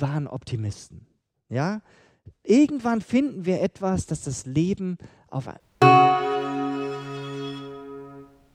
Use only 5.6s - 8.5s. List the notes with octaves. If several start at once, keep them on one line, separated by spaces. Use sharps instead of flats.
C#3 F#4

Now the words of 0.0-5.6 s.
waren Optimisten. Ja? Irgendwann finden wir etwas, das das Leben auf